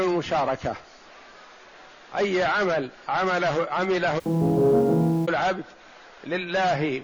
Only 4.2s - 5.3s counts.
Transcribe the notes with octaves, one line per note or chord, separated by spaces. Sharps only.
E3
C#2
C#3
A#3
E3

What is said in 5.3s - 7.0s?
العبد لله